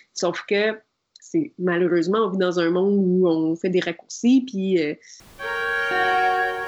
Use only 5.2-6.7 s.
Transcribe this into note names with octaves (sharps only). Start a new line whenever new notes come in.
A#4 C#5 G5
F#4